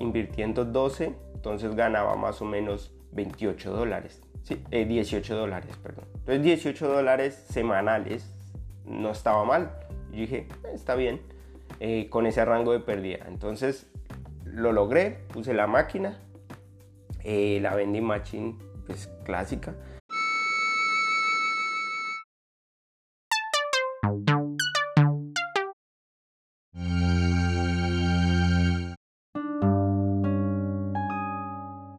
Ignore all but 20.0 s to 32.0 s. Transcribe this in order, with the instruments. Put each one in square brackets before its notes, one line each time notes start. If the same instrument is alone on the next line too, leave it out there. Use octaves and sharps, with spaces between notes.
[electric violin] E6 C#7
[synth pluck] A5
D5
C5
G#2
D3
F#6
D5
D3
F5
G4
[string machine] F2 G5 F6 G6 C#7
[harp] D4
G2
C#4
G#5
D#6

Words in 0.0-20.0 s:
Invirtiendo 12, entonces ganaba más o menos 28 dólares. Sí, 18 eh, dólares, perdón. Entonces 18 dólares semanales no estaba mal. Dije, eh, está bien, eh, con ese rango de pérdida. Entonces lo logré, puse la máquina, la vending machine pues clásica